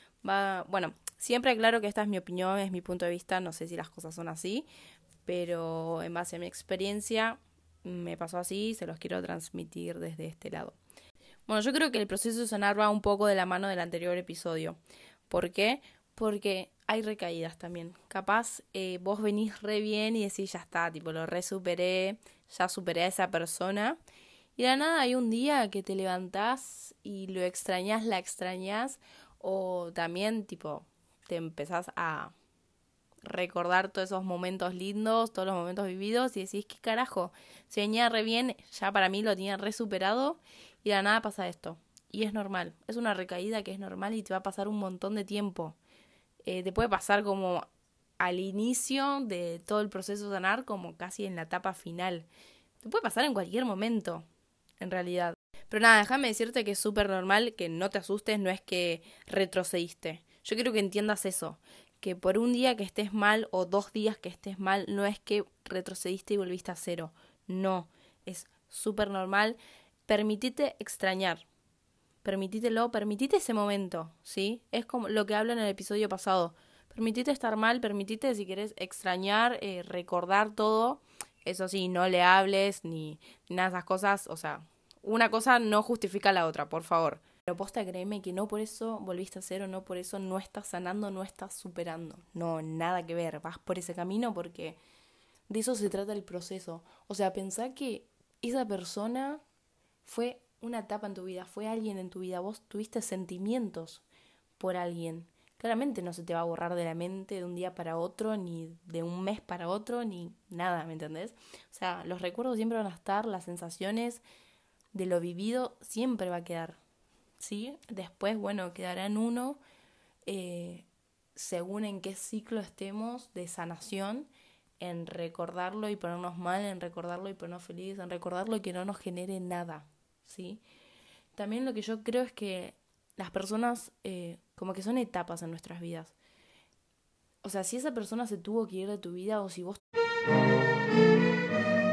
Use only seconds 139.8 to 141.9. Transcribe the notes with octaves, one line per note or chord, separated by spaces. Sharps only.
A#4
C3 D#3 G#3 A#4
D3 F3 A#3 A4
B4
A2 F#3 A#3 D#5